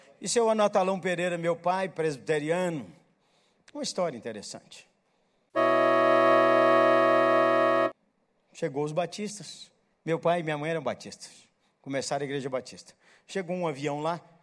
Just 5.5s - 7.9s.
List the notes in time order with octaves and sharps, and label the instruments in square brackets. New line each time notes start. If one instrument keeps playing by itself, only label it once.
[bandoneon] B2 E4 C#5 D#5